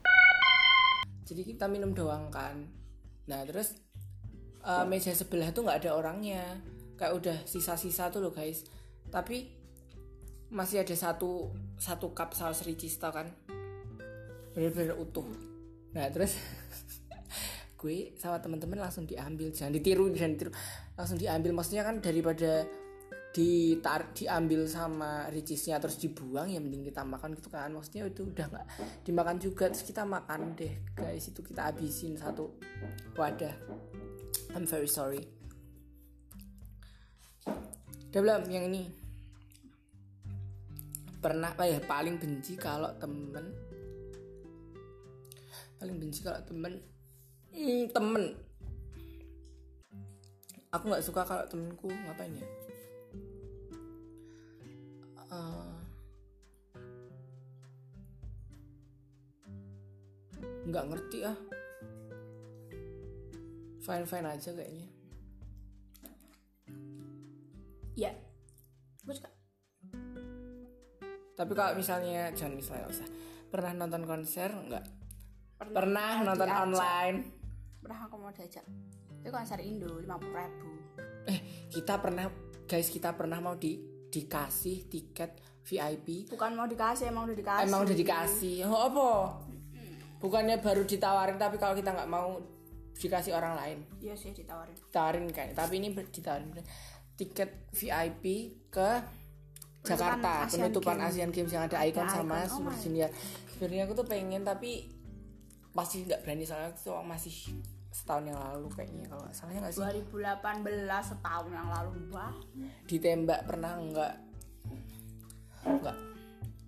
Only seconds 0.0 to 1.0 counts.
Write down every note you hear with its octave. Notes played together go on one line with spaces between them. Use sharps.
F#5
C6